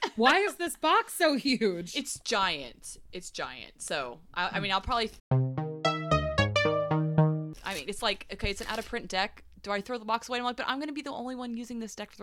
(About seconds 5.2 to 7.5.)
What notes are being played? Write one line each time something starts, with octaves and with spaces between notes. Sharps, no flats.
C3
D#3
D#3 E5
D2 D#5
G#2 C#5
D5
D#3
D#3
D#3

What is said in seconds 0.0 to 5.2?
Why is this box so huge? It's giant. It's giant. So I, I mean, I'll probably.